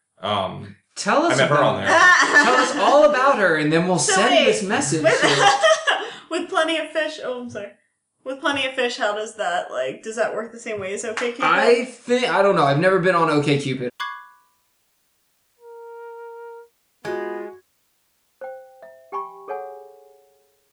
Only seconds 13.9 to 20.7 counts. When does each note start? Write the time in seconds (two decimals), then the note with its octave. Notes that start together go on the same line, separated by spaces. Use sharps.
14.00 B5 C#6 D6 F#6 G#6 C7
15.60 A#4
17.05 G#3 B3 F4 F#4
18.41 C5 G5
18.82 E5
19.12 G4 G5 G#5 B5 C#6
19.48 G#4 A4 C#5 F#5 G#5